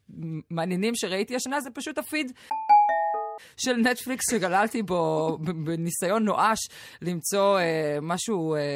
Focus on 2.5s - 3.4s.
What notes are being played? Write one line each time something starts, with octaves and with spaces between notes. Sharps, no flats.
A5
G#5
E5
A4